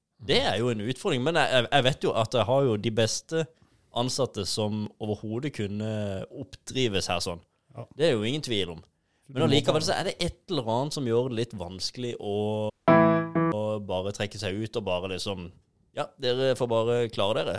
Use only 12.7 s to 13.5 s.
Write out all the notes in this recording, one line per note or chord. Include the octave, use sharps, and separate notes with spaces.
A2 E3 E4
E3